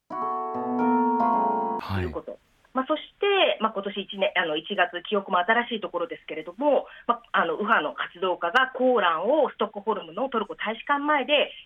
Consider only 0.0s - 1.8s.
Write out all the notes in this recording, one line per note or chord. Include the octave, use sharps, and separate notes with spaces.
E4 F#4
A4
B2
A#3 A4 A#4
A3 A#3 F4 B4
C#3 G3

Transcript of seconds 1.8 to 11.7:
いうこと。はい まあ、そして、まあ、今年1年あの1月、記憶も新しいところですけれども、まあ、あの右派の活動家がコーランをストックホルムのトルコ大使館前で